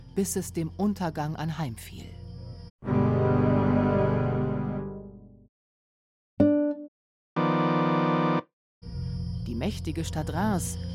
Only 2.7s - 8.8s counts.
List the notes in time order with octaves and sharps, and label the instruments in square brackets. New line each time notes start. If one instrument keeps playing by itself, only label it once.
[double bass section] G1 B2 D3 G3 G#3 B3
[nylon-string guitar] D4
[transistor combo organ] D#3 F3 B3 D5